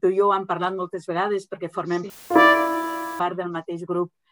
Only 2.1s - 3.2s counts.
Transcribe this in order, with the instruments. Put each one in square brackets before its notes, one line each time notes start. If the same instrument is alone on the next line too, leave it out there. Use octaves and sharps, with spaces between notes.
[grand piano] F4
[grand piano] E4 [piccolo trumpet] D5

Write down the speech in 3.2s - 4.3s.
part del mateix grup